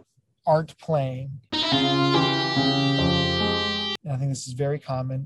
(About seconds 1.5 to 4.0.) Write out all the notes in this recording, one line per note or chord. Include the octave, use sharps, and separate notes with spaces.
D#4
E4
C#3 F4
E3 G4
C#3
F2
G#3